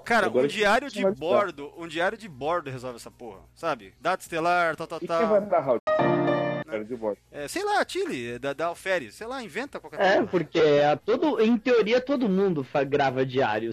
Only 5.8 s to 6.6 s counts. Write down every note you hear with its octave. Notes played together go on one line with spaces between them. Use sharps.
D#5
C#3 F3 A#3 D4 D5
D5